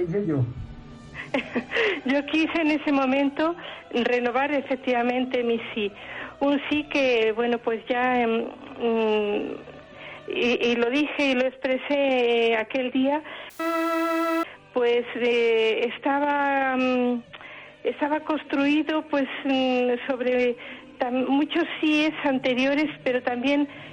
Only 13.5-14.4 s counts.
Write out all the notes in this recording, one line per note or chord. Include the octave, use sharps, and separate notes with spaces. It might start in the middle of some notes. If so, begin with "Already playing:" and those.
E4